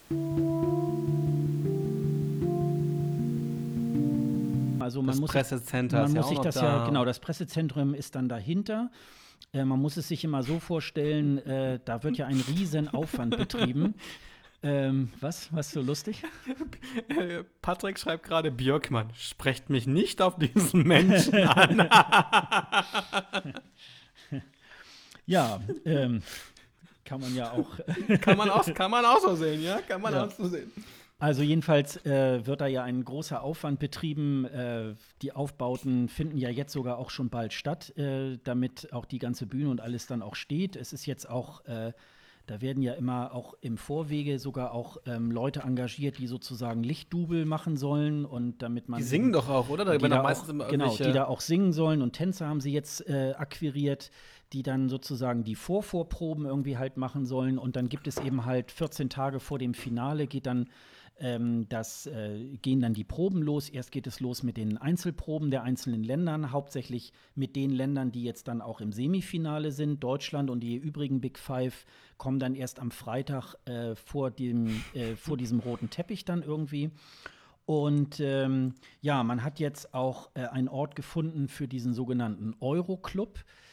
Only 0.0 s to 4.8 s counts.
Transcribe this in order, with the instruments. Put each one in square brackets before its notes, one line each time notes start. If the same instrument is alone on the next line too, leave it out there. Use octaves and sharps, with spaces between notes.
[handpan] D3 E4
D3
E4
D3
F4
D3
A3
D3
D3
D3
F3 G4
A3
D3
D3
F3 F4
D3
D3
D3
A#3
A#3
A#3
A#3
C3 D4
A#3
G3
C3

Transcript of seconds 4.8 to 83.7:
Also man Das muss Pressecenter man ja muss auch sich das da. ja genau. Das Pressezentrum ist dann dahinter. Äh, man muss es sich immer so vorstellen, äh, da wird ja ein riesen Aufwand betrieben. Ähm, was? Was so lustig? Patrick schreibt gerade, Björkmann, sprecht mich nicht auf diesen Menschen an. Ja, ähm, kann man ja auch. kann, man auch, kann man auch so sehen, ja? Kann man Ja. auch so sehen. Also jedenfalls äh, wird da ja ein großer Aufwand betrieben. Äh, die Aufbauten finden ja jetzt sogar auch schon bald statt, äh, damit auch die ganze Bühne und alles dann auch steht. Es ist jetzt auch äh, da werden ja immer auch im Vorwege sogar auch ähm, Leute engagiert, die sozusagen Lichtdubel machen sollen und damit man. Die singen doch auch, oder? Da die da auch, genau, die da auch singen sollen und Tänzer haben sie jetzt äh, akquiriert, die dann sozusagen die Vorvorproben irgendwie halt machen sollen und dann gibt es eben halt 14 Tage vor dem Finale geht dann ähm, das äh, gehen dann die Proben los. Erst geht es los mit den Einzelproben der einzelnen Ländern, hauptsächlich mit den Ländern, die jetzt dann auch im Semifinale sind. Deutschland und die übrigen Big Five kommen dann erst am Freitag äh, vor, dem, äh, vor diesem roten Teppich dann irgendwie. Und ähm, ja, man hat jetzt auch äh, einen Ort gefunden für diesen sogenannten Euroclub.